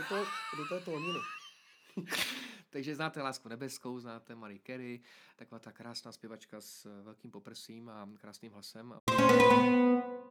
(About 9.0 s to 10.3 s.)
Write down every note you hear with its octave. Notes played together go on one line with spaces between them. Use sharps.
C5
C#4
B3
B4
B3